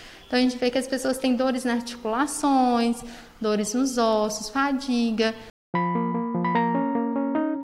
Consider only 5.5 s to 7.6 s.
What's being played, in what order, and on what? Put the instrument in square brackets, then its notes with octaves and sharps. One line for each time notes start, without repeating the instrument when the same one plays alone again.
[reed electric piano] F3 B5
A#3
A#3
F3
B5
A#3 A#5
C#4
A#3
C#4
D#4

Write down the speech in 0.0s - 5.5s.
então a gente vê que as pessoas têm dores nas articulações, dores nos ossos, fadiga,